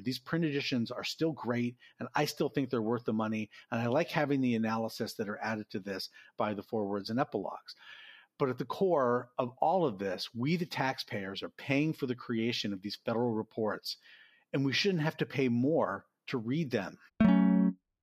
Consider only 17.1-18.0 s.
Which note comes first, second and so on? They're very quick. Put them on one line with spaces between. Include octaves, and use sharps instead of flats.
A3 F#3 C#4